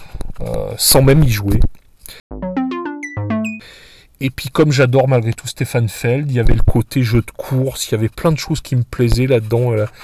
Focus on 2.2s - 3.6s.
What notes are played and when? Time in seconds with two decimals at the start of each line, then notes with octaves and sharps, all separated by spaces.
2.31 G#1
2.42 F#3
2.57 C4
2.71 F4
2.85 D4
3.03 B6
3.17 G#2
3.30 A3
3.45 D#7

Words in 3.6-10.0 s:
Et puis comme j'adore malgré tout Stéphane Feld, il y avait le côté jeu de course, il y avait plein de choses qui me plaisaient là-dedans.